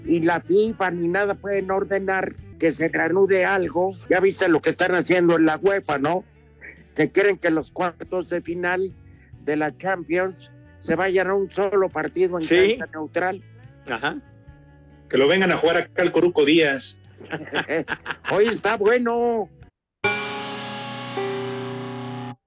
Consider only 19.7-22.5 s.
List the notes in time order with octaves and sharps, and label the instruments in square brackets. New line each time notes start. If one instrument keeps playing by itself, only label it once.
[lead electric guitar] B2 C#4 [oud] G#3 [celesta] D7
[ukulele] G4